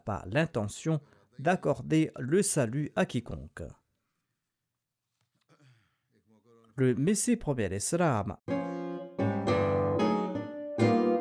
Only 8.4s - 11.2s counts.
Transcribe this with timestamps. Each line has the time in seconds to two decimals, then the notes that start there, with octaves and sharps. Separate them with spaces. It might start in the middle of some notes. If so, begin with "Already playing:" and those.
8.48 F3 C#4
9.19 G#2 G3 C#4
9.47 E2 G2 D3 B3 D4
9.99 F#3 A3 D#4 G#4
10.35 D4
10.78 G3 A#3 B3 D#4 F4 G4